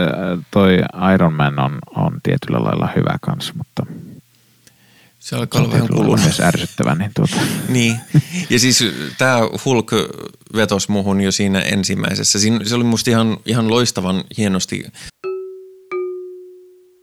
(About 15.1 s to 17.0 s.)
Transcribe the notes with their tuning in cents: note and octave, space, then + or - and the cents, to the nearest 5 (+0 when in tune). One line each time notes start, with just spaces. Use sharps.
F#4 +35
F#4 -25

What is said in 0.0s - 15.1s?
toi Iron Man on, on tietyllä lailla hyvä kanssa, mutta se alkaa olla vähän kulunut. myös ärsyttävä. Niin, tuota. niin. Ja siis tämä Hulk vetos muhun jo siinä ensimmäisessä. Siinä, se oli musta ihan, ihan loistavan hienosti